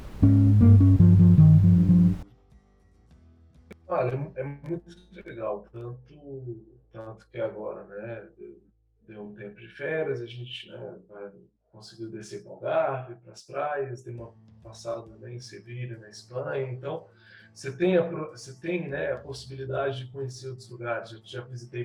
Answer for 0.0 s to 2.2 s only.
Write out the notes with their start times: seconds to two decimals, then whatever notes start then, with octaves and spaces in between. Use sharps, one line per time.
0.22 G#2 C#4
0.61 G2 A#3
0.80 C#4
0.99 G2 F3
1.19 F3
1.38 G2 D#3
1.64 F3
1.76 G2
1.89 F3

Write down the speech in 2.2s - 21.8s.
Né? Olha, é muito legal, tanto, tanto que agora, né, deu um tempo de férias, a gente né, conseguiu descer para o Algarve, para as praias, tem uma passada também em Sevilha, na Espanha, então você tem a, você tem, né, a possibilidade de conhecer outros lugares, já, já visitei